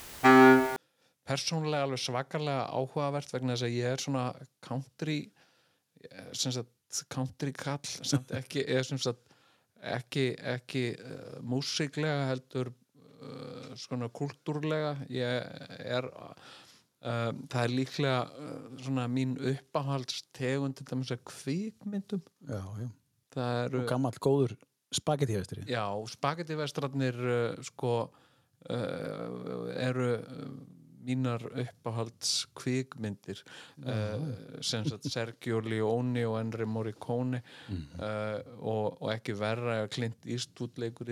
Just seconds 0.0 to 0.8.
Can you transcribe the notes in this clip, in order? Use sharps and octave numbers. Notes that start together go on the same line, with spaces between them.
C3